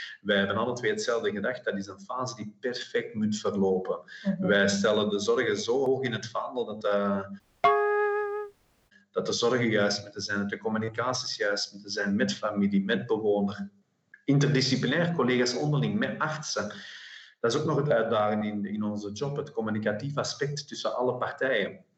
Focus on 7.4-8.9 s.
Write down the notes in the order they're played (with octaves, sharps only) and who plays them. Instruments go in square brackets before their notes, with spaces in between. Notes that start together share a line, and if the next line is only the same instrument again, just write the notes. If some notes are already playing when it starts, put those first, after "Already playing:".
[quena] G#4 [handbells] F5 C#6